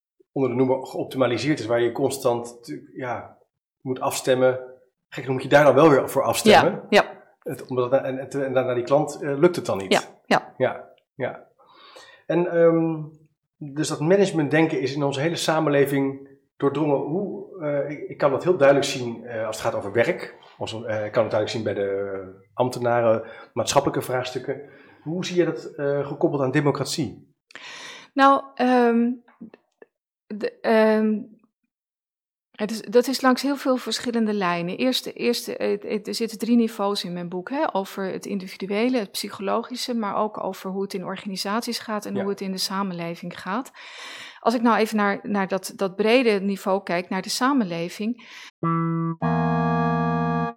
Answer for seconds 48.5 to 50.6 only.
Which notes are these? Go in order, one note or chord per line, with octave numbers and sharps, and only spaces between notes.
E3
E2 A#3 G#5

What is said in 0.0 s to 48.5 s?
onder de noemer geoptimaliseerd is, waar je constant ja, moet afstemmen. Gek, dan moet je daar dan wel weer voor afstemmen. Ja. ja. Het, omdat, en, en, en naar die klant uh, lukt het dan niet. Ja. Ja. Ja. ja. En um, dus dat management denken is in onze hele samenleving doordrongen. Hoe, uh, ik, ik, kan dat heel duidelijk zien uh, als het gaat over werk. Als, ik kan het duidelijk zien bij de ambtenaren, maatschappelijke vraagstukken. Hoe zie je dat gekoppeld aan democratie? Nou, um, de, um, het is, dat is langs heel veel verschillende lijnen. Eerst, eerst, er zitten drie niveaus in mijn boek. Hè, over het individuele, het psychologische, maar ook over hoe het in organisaties gaat en ja. hoe het in de samenleving gaat. Als ik nou even naar, naar dat, dat brede niveau kijk, naar de samenleving,